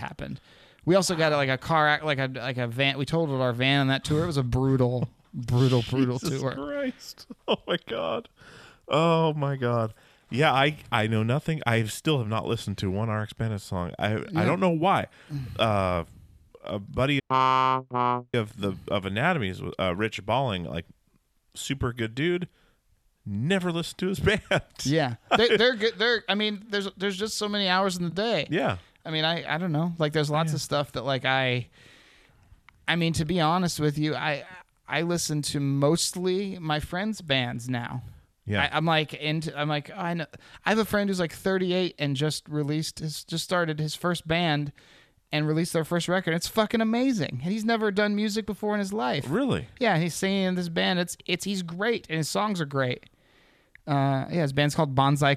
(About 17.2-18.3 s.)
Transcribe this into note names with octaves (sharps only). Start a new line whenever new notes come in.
C3
B2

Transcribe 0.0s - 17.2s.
happened. We also got like a car act, like a like a van. We totaled our van on that tour. It was a brutal, brutal, brutal Jesus tour. Christ! Oh my god! Oh my god! Yeah, I I know nothing. I still have not listened to one RX Bandit song. I I don't know why. Uh, a buddy